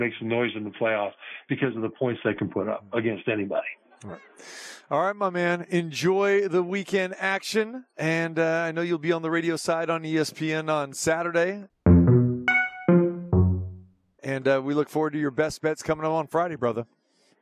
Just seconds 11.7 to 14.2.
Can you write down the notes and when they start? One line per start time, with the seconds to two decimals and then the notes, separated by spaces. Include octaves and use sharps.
11.86 F2
12.07 B2
12.48 F#5
12.88 F3
13.33 F#2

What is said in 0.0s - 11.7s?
make some noise in the playoff because of the points they can put up against anybody. All right. All right, my man. Enjoy the weekend action. And uh, I know you'll be on the radio side on ESPN on Saturday.